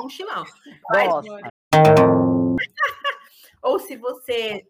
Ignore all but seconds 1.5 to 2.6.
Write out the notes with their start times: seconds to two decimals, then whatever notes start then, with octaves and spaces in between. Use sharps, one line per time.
1.73 D#3
1.85 A2
1.97 F2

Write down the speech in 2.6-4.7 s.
Ou se você,